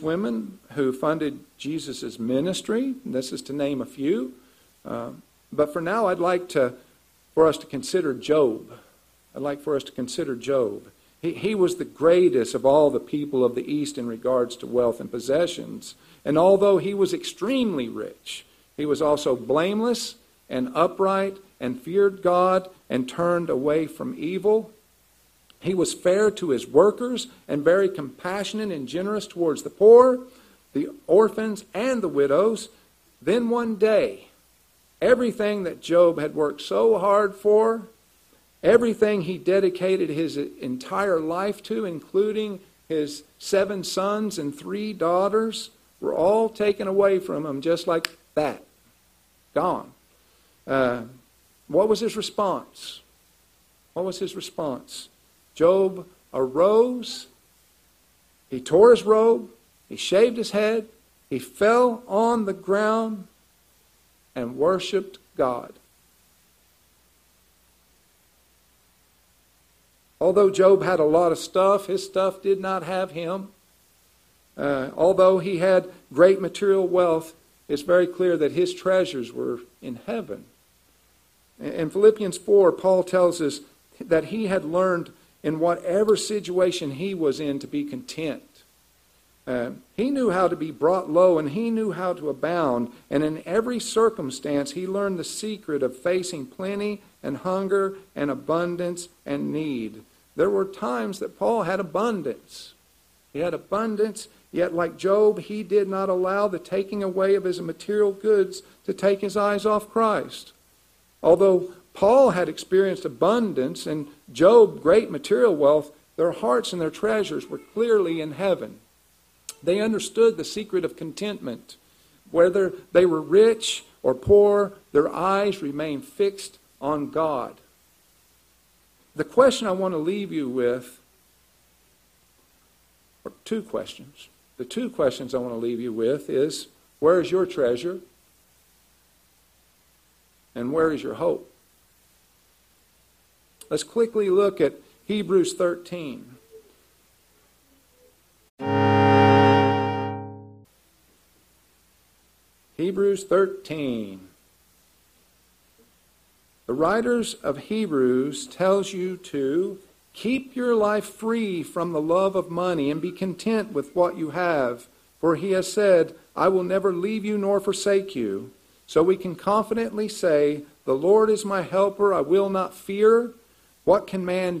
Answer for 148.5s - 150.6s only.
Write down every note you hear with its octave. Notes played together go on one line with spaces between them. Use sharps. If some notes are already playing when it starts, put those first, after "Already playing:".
G#2 C#3 A#4 G5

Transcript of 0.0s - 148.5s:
women who funded Jesus' ministry. This is to name a few. Uh, but for now, I'd like to, for us to consider Job. I'd like for us to consider Job. He, he was the greatest of all the people of the East in regards to wealth and possessions. And although he was extremely rich, he was also blameless and upright and feared God and turned away from evil. He was fair to his workers and very compassionate and generous towards the poor, the orphans, and the widows. Then one day, everything that Job had worked so hard for Everything he dedicated his entire life to, including his seven sons and three daughters, were all taken away from him just like that. Gone. Uh, what was his response? What was his response? Job arose, he tore his robe, he shaved his head, he fell on the ground and worshiped God. Although Job had a lot of stuff, his stuff did not have him. Uh, although he had great material wealth, it's very clear that his treasures were in heaven. In Philippians 4, Paul tells us that he had learned in whatever situation he was in to be content. Uh, he knew how to be brought low and he knew how to abound. And in every circumstance, he learned the secret of facing plenty and hunger and abundance and need. There were times that Paul had abundance. He had abundance, yet, like Job, he did not allow the taking away of his material goods to take his eyes off Christ. Although Paul had experienced abundance and Job great material wealth, their hearts and their treasures were clearly in heaven. They understood the secret of contentment. Whether they were rich or poor, their eyes remained fixed on God. The question I want to leave you with are two questions. The two questions I want to leave you with is where is your treasure? And where is your hope? Let's quickly look at Hebrews 13.